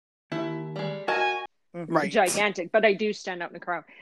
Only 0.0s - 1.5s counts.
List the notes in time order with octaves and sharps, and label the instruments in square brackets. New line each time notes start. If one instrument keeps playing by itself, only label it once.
[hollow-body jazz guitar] D#2 [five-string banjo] E4
[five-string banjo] G3 G#3
[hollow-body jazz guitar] F#4 [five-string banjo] A#4 D#5 A5 [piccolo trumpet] G#5